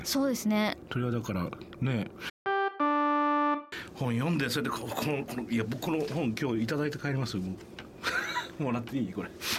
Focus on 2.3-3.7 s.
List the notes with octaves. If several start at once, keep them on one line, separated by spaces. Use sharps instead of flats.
G4
D4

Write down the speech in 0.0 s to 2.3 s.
そうですね。それはだからね